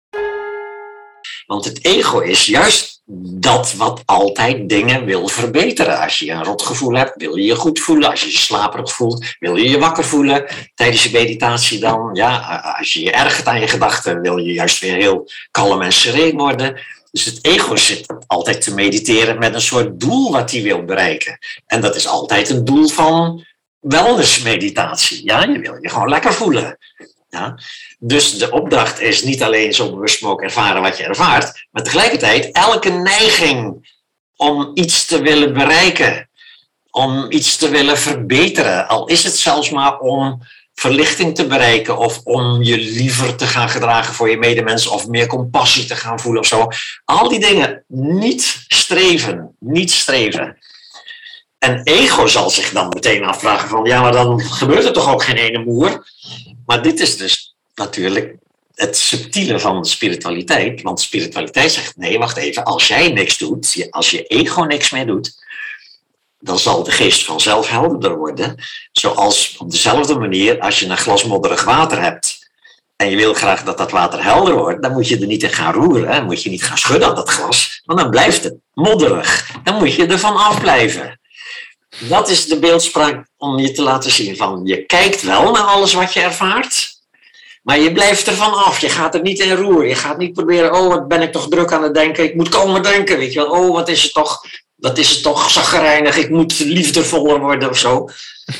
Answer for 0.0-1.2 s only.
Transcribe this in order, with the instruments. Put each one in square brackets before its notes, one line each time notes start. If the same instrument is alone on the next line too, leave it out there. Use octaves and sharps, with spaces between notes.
[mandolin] G#4 F5 A5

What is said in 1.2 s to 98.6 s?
Want het ego is juist dat wat altijd dingen wil verbeteren. Als je een rotgevoel hebt, wil je je goed voelen. Als je je slaperig voelt, wil je je wakker voelen. Tijdens je meditatie dan, ja, als je je ergert aan je gedachten, wil je juist weer heel kalm en sereen worden. Dus het ego zit altijd te mediteren met een soort doel wat hij wil bereiken. En dat is altijd een doel van wellnessmeditatie. Ja, je wil je gewoon lekker voelen. Ja? Dus de opdracht is niet alleen zo bewust ervaren wat je ervaart, maar tegelijkertijd elke neiging om iets te willen bereiken, om iets te willen verbeteren, al is het zelfs maar om verlichting te bereiken of om je liever te gaan gedragen voor je medemens of meer compassie te gaan voelen of zo. Al die dingen niet streven, niet streven. En ego zal zich dan meteen afvragen van ja, maar dan gebeurt er toch ook geen ene moer. Maar dit is dus natuurlijk het subtiele van spiritualiteit. Want spiritualiteit zegt nee, wacht even, als jij niks doet, als je ego niks meer doet, dan zal de geest vanzelf helderder worden. Zoals op dezelfde manier als je een glas modderig water hebt en je wil graag dat dat water helder wordt, dan moet je er niet in gaan roeren. Dan moet je niet gaan schudden aan dat glas, want dan blijft het modderig. Dan moet je ervan afblijven. Dat is de beeldspraak om je te laten zien van je kijkt wel naar alles wat je ervaart, maar je blijft ervan af. Je gaat er niet in roeren. Je gaat niet proberen, oh wat ben ik toch druk aan het denken. Ik moet komen denken, weet je wel. Oh wat is het toch, wat is het toch zagrijnig. Ik moet liefdevoller worden of zo.